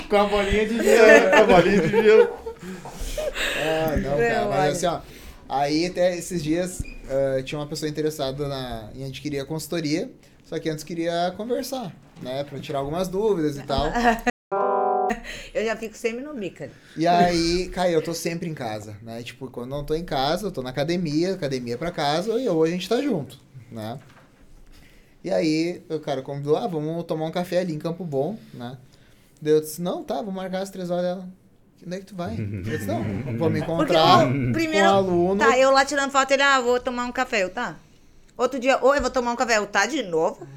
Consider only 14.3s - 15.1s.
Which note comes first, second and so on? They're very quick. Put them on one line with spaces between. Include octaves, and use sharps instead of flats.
G3 G#3 B3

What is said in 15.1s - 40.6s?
Eu já fico sempre no bica. E aí, cara, eu tô sempre em casa, né? Tipo, quando eu não tô em casa, eu tô na academia, academia pra casa, e hoje a gente tá junto, né? E aí, o cara convidou, ah, vamos tomar um café ali em Campo Bom, né? Daí eu disse, não, tá, vou marcar as três horas dela. Onde é que tu vai? Eu disse, não, vou me Porque encontrar o primeiro. com um aluno. Tá, eu lá tirando foto, ele, ah, vou tomar um café, eu tá. Outro dia, oi, eu vou tomar um café, eu tá de novo.